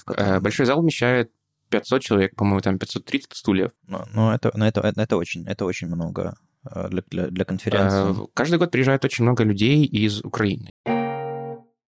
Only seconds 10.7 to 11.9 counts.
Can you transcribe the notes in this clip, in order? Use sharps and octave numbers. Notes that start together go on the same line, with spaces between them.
C#3 A#3 A#4 G5